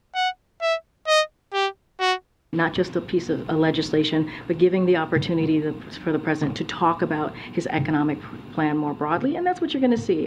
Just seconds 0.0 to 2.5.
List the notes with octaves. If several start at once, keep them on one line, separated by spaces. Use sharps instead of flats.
F#5
E5
D#5
G4
F#4